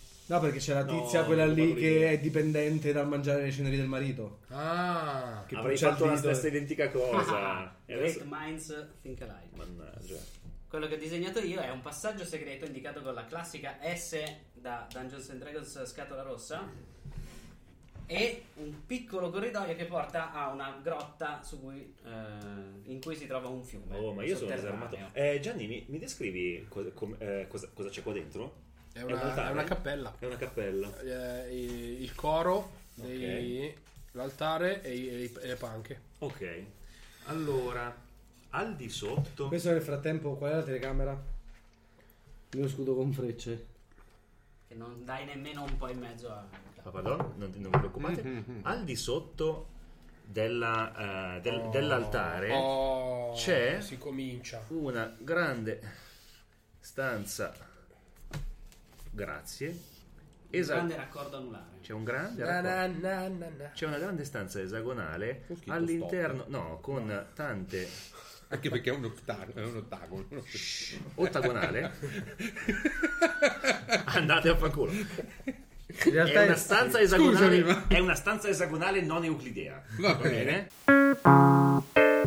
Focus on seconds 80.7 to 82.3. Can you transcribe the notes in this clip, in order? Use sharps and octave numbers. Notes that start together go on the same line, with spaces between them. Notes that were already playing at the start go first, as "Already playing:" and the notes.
C#4
C#3 F3
D4 A4 C5 D#5